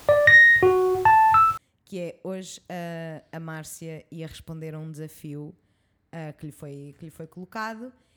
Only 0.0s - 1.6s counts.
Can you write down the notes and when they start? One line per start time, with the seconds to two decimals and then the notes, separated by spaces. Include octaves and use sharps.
0.09 D5
0.27 A#6
0.63 F#4
1.05 A5
1.34 E6